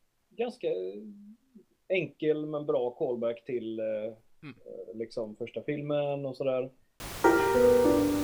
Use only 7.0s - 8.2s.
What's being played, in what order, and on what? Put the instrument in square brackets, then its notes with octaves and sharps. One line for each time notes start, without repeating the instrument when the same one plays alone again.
[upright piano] G4 [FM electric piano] A#4
[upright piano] B3
D4